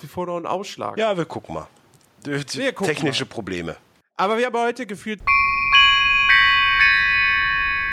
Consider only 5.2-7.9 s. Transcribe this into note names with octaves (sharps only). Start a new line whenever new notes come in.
C#6 C7 D7 D#7
C#6 G#6 D#7 F#7
G6 G#6 A#6 B6 C#7
G#6 A6 C#7 D#7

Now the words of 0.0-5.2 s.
wie vor noch einen Ausschlag. Ja, wir gucken mal. Wir gucken Technische Probleme. Aber wir haben heute gefühlt